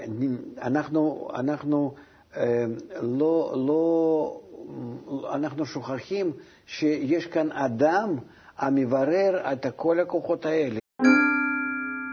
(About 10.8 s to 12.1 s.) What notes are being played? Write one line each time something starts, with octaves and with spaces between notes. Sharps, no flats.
C4
D4 F6 G#6 D7